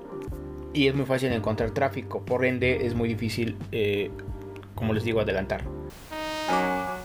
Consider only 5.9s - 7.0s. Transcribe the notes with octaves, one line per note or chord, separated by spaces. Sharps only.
D#4
F#2 F#3 G#5 D6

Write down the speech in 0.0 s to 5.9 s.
Y es muy fácil encontrar tráfico. Por ende, es muy difícil, eh, como les digo, adelantar.